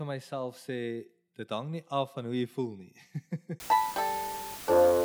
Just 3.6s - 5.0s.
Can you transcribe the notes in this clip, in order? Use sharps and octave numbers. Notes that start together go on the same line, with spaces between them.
A5 B5
G3 A4
F2 D4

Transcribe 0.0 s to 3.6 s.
vir myself sê dit hang nie af van hoe jy voel nie.